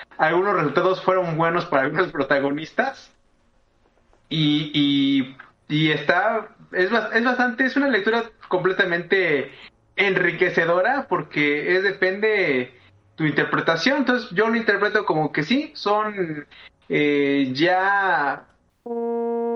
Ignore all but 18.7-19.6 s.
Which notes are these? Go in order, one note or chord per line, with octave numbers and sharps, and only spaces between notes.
A#3